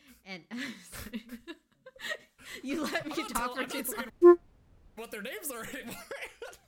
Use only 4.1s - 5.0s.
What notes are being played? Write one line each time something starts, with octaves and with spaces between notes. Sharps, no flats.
F4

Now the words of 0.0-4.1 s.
and you let me I'm talk tell- for I'm too not long.